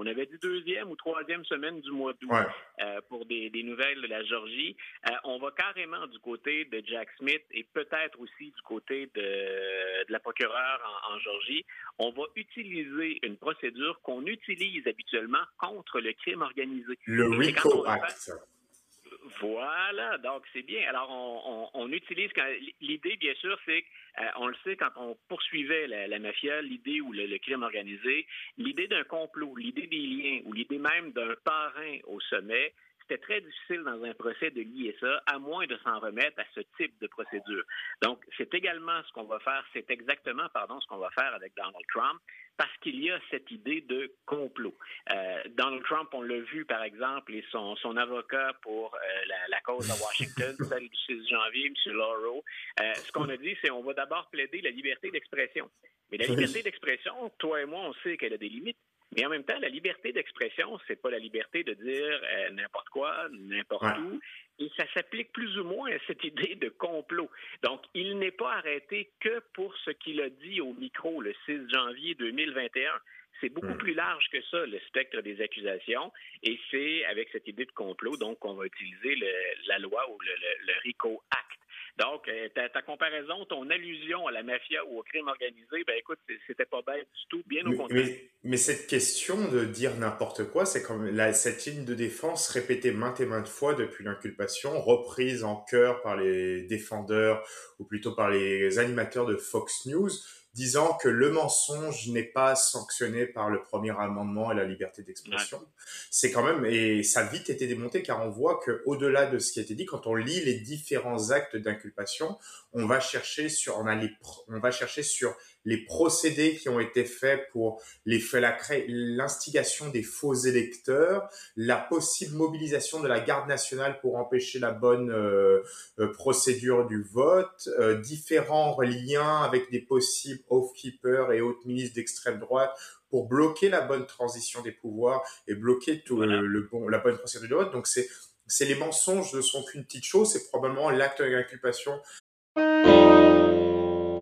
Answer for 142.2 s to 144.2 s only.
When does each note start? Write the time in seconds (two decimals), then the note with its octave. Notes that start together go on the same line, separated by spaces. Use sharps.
142.57 D#4
142.84 F2 G3